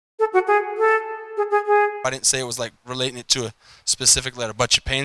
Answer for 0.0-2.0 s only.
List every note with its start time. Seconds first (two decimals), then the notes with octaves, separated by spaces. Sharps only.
0.19 A4
0.33 F#4
0.48 G#4
0.78 A4
1.37 G#4
1.51 G#4
1.66 G#4